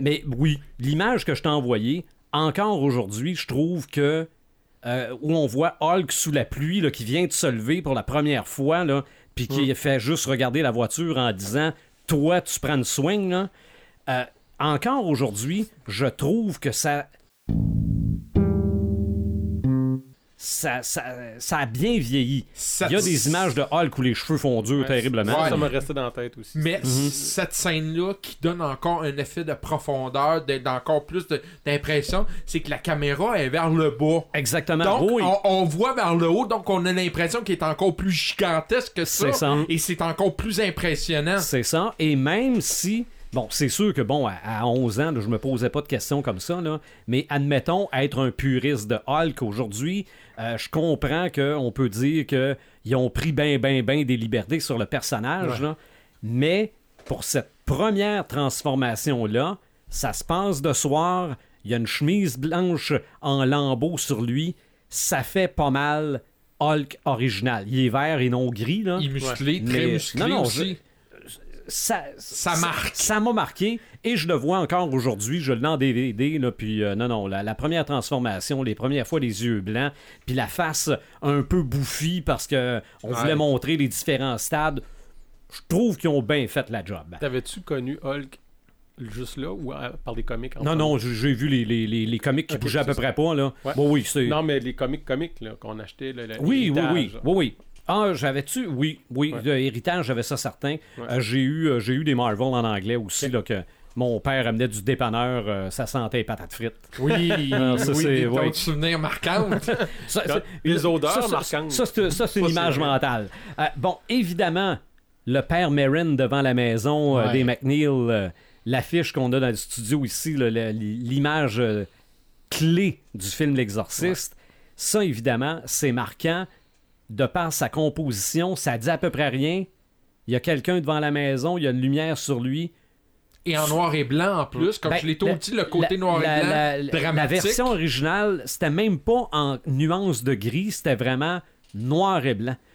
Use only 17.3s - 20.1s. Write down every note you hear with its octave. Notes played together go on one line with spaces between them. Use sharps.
D#1 A1
E2 G#2 E3 G3
C3